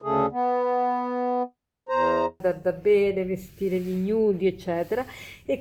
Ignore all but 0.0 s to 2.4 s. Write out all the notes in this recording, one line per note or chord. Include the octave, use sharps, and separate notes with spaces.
D2 C#3 A3 G#4
B3
E2 C5 A#5